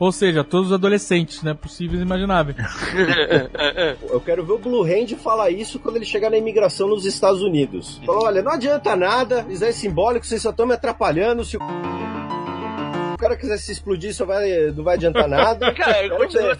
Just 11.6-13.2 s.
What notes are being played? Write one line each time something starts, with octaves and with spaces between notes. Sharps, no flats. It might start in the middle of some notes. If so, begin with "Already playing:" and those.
Already playing: D3 A#5
F3
F#2
A3
D3
F3 B5
F#2
A3
D3
F3